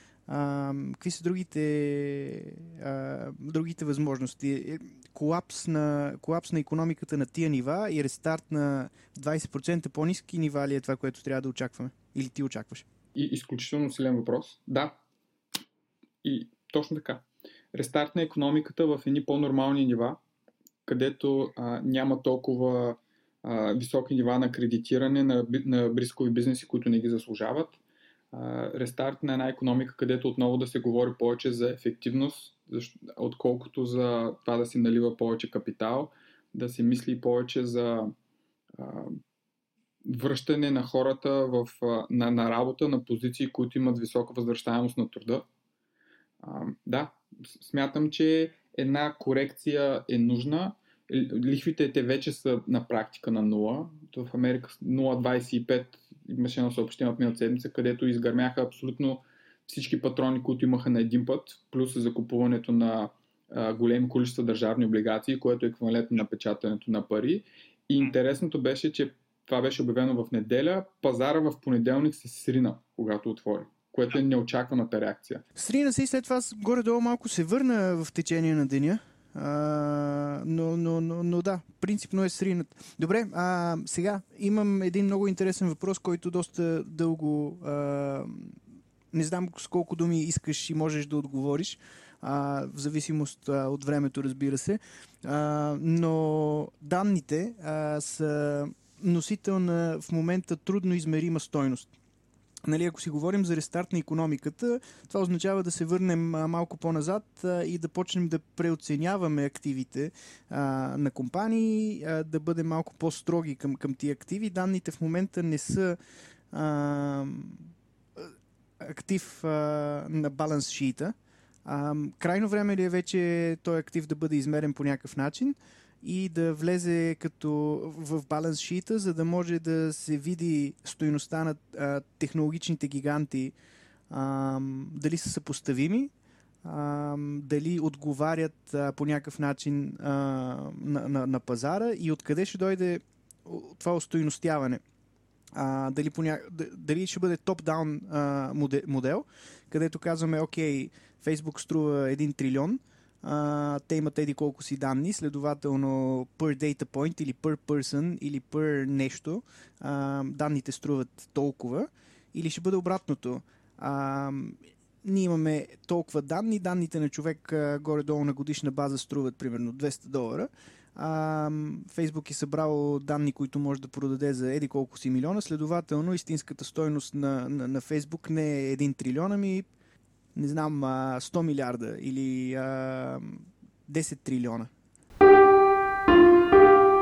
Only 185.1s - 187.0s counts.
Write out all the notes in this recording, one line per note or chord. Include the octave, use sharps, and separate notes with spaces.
G4
F4
G4